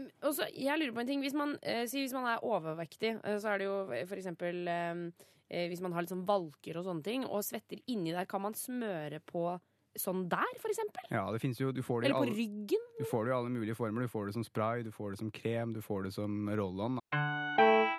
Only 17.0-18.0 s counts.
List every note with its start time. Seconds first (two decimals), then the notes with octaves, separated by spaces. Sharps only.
17.12 D3 F#5
17.58 A3 E4 G5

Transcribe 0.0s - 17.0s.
og så, jeg lurer på en ting. Hvis man, eh, hvis man er overvektig, eh, så er det jo for eksempel eh, eh, Hvis man har litt sånn valker og sånne ting, og svetter inni der, kan man smøre på sånn der, for eksempel? Ja, det finnes jo, du får det, Eller på alle, ryggen? du får det i alle mulige former. Du får det som spray, du får det som krem, du får det som roll-on.